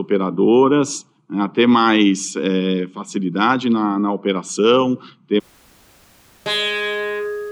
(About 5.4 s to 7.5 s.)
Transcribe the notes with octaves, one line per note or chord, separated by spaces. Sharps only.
G#3